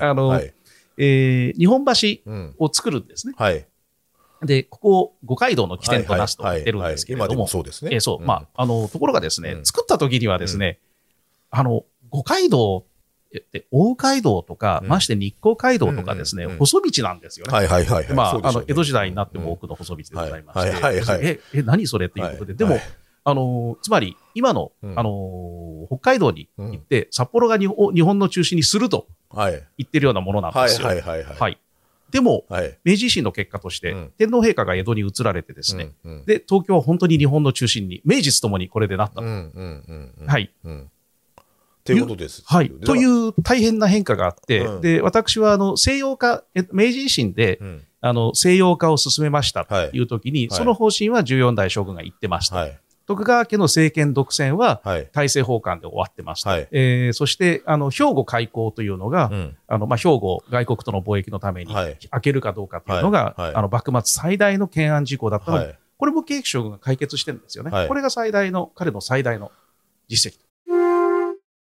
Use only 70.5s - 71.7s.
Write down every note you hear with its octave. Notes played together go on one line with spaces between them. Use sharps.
F4 G4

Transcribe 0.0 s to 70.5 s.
あの、はい。えー日本橋うんを作るんですね。はい。で、ここを五街道の起点となすと言ってるんですけれども、そうですね。えーそう、まあ、あの、ところがですね、うん作った時にはですね、あの、五街道って、大街道とか、うんまして日光街道とかですね、うんうん細道なんですよね。はいはいはいはい。まあ、あの、江戸時代になっても多くの細道でございまして、はいはいはいはいえ、え、何それ？っていうことで、でも、はいあの、つまり、今の、うんあの、北海道に行って、札幌が日本日本の中心にするとはい。言ってるようなものなんはいですよ。はいはいはい。はい。でも、はい。明治維新の結果として、うん天皇陛下が江戸に移られてですね、うんうんで、東京は本当に日本の中心に、明治ともにこれでなった。うんうんうんうん。はい。うん。っていうことです。はい。とう。いう大変な変化があって、うんで、私は、あの、西洋化、え明治維新で、うん。あの、西洋化を進めましたという時に、はいその方針は14代将軍が言ってました。はい。徳川家の政権独占は、はい。大政奉還で終わってました。はいえーそして、あの、兵庫開港というのが、うん。あの、まあ、兵庫を外国との貿易のためにはい開けるかどうかというのが、はいはいあの、幕末最大の懸案事項だったので、はい。これも慶喜将軍が解決してるんですよね。はいこれが最大の、彼の最大の実績。